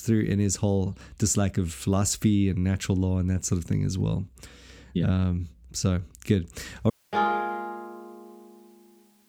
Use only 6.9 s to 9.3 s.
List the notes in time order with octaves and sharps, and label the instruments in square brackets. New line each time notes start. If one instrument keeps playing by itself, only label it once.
[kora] G#3 A#3 F4 G#4